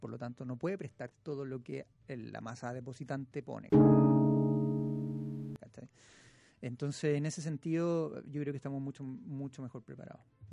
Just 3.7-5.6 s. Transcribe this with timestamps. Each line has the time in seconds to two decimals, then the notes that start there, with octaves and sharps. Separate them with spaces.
3.72 C#3 A3 D4 D#4 G#4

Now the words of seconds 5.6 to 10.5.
¿cachai? Entonces, en ese sentido, yo creo que estamos mucho mucho mejor preparados.